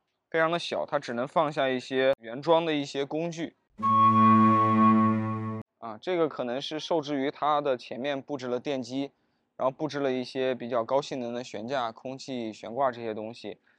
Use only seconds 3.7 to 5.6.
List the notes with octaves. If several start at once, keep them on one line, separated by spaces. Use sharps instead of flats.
A2 C#6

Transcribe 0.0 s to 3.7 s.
非常的小，它只能放下一些原装的一些工具。